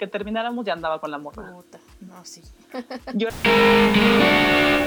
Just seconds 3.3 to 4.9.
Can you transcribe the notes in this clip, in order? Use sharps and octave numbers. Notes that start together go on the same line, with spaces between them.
G#3 A#4
G#3 A#3
D4 F#4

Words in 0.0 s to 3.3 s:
que termináramos ya andaba con la morra. Puta, no, sí. Yo